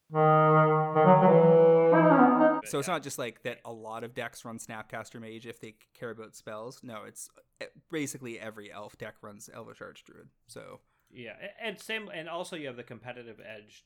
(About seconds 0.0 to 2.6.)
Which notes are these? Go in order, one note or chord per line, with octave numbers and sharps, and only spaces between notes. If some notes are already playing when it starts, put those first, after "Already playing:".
D#3
D#3
F#3
F#3
E3
E4
D#4
C#4
B3
D#4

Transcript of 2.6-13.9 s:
it. So it's not just like that. A lot of decks run Snapcaster Mage if they care about spells. No, it's eh, basically every elf deck runs Elvish Archdruid. So yeah, and same, and also you have the competitive edge